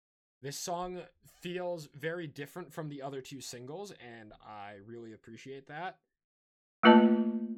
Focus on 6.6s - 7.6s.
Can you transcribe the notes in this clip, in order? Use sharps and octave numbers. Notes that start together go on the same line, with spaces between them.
A3 A#3 F4 B4 D#5 A5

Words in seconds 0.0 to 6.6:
This song feels very different from the other two singles, and I really appreciate that.